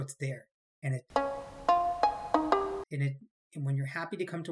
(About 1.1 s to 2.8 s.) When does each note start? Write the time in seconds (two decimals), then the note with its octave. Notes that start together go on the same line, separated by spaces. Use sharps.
1.16 C#4
1.69 F4
2.03 G#5
2.34 D#4
2.52 G4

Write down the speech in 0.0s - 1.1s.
what's there. And it,